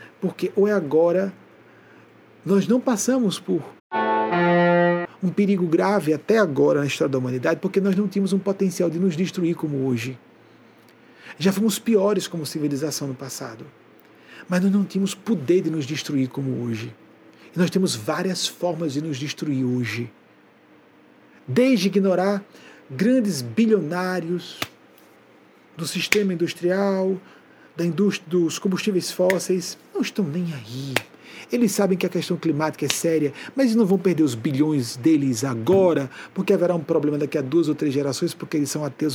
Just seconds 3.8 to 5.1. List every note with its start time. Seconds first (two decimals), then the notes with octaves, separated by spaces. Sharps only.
3.93 A2 C3 A3 F#4 A5
4.30 F3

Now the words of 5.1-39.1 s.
um perigo grave até agora na história da humanidade, porque nós não tínhamos um potencial de nos destruir como hoje. Já fomos piores como civilização no passado, mas nós não tínhamos poder de nos destruir como hoje. E nós temos várias formas de nos destruir hoje. Desde ignorar grandes bilionários do sistema industrial, da indústria dos combustíveis fósseis, não estão nem aí eles sabem que a questão climática é séria, mas não vão perder os bilhões deles agora, porque haverá um problema daqui a duas ou três gerações, porque eles são ateus